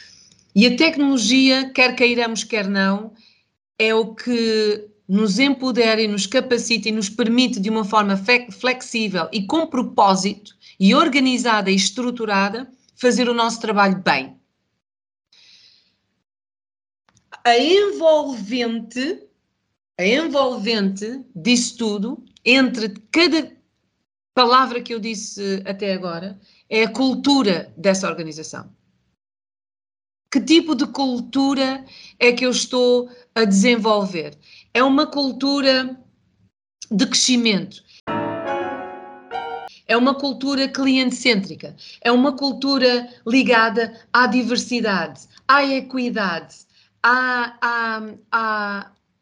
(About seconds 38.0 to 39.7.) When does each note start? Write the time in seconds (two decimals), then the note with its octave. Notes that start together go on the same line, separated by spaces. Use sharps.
38.07 A1 G#2 A3 D4 A#5 E6
38.44 C#4 F4 C#5 G#5 F#6
38.60 C4 F#4
39.31 A#4 F#5 G5